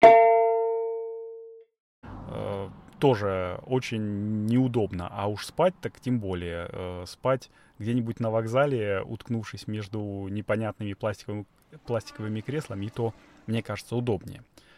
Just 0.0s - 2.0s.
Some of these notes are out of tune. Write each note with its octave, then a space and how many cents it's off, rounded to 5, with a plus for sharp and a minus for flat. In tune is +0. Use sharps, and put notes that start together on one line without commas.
A#4 -45 F5 -35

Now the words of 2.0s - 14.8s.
э, тоже очень неудобно. А уж спать так тем более. Э, спать где-нибудь на вокзале, уткнувшись между непонятными пластиковыми, пластиковыми креслами, и то, мне кажется, удобнее.